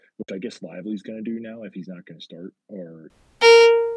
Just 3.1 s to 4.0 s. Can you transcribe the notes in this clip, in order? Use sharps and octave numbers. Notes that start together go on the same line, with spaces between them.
A#4